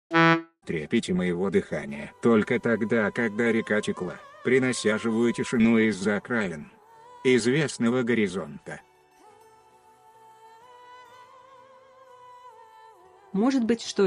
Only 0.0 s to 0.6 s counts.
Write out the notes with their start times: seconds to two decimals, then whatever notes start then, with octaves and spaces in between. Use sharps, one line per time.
0.13 E3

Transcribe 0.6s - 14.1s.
трепете моего дыхания. Только тогда, когда река текла, принося живую тишину из-за окраин известного горизонта. Может быть, что